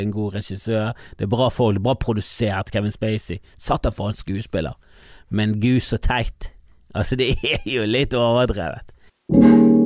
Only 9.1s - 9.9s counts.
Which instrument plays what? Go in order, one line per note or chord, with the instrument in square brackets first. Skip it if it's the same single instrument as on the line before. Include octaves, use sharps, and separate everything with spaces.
[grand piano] D#3 G3 A#3 C#4 G#4